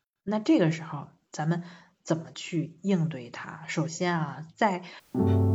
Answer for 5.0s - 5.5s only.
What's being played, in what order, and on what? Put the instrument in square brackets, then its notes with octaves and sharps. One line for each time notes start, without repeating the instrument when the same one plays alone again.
[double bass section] G2 [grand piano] C3 F#3 A3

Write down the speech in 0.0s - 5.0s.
那这个时候咱们。怎么去应对它？首先啊，在